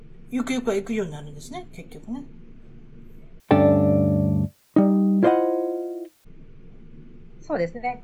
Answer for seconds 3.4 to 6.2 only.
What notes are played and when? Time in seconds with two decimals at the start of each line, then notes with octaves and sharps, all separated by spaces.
3.51 D2 G2 C#4 D4 A4 G5
4.76 G3 D#4
5.23 E4 F4 C5 D5 D#5 F#5